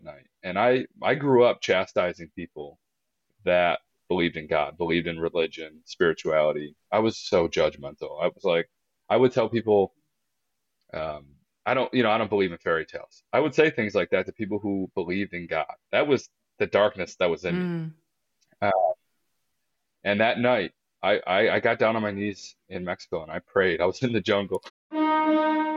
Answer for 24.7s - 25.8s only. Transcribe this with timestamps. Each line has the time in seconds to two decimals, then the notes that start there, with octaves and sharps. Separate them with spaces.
24.95 D#4
25.27 D#4